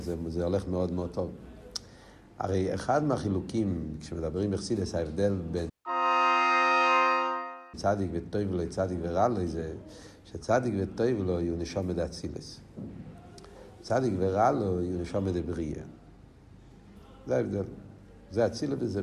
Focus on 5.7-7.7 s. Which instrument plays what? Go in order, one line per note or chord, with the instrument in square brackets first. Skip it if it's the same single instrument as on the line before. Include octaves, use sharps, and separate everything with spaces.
[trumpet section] C4 F4 C5 A#5 D#6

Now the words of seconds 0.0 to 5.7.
זה, זה הולך מאוד מאוד טוב. הרי אחד מהחילוקים, כשמדברים בחסידס, ההבדל בין